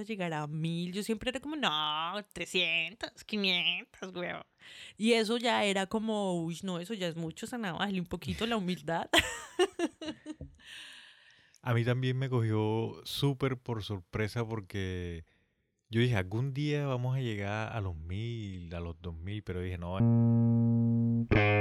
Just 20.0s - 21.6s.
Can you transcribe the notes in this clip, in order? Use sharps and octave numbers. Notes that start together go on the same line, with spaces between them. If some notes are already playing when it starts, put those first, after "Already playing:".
Already playing: A#2
G2
G#2